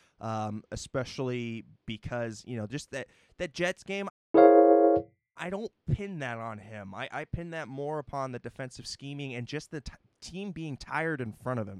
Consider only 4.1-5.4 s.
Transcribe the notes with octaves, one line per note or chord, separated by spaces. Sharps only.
E4 G#4 A#4 C5 C#5 F5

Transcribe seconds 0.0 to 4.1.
um, especially because you know just that that Jets game.